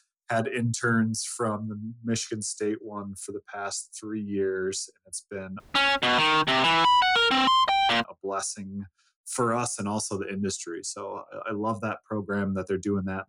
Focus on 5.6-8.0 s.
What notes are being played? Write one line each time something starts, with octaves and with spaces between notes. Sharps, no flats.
C#4
B2
D#3
C3
E3
B5
F#5
A#4
C4
C6
G5
A#2